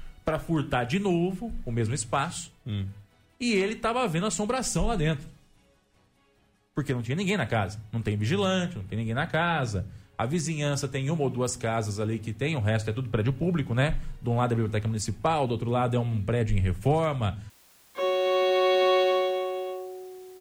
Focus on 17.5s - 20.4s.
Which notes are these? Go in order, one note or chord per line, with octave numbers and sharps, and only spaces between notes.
F#4 C#5